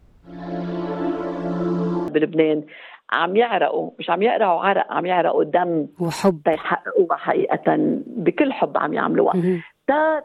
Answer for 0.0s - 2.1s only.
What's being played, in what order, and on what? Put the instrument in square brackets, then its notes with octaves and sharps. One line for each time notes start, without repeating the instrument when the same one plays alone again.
[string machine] F3 C#4 D4 E4 F4 A4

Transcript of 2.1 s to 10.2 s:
بلبنان عم يعرقوا مش عم يقرعوا عرق عم يعرقوا دم وحب. تيحققوها حقيقة بكل حب عم يعملوها. تا